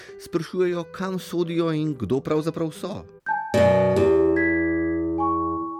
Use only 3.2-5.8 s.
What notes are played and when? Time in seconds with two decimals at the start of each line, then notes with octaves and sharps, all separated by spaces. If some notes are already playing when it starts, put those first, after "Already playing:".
3.26 G#5 A5 G6
3.54 F#2 B2 D5
3.96 E2 G4
4.36 G#6 B6
5.18 G#5 C#6